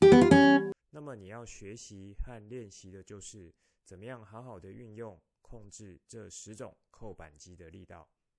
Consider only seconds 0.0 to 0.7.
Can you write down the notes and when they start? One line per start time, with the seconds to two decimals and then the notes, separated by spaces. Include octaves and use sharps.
0.02 G4
0.12 B3
0.21 F4
0.31 C#4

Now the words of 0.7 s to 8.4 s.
那么你要学习和练习的就是怎么样好好的运用控制这十种扣扳机的力道。